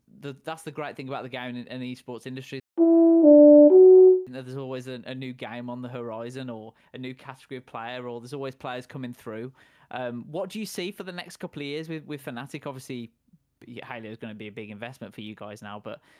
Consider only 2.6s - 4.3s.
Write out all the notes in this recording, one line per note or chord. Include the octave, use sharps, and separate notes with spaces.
E4
D4
F#4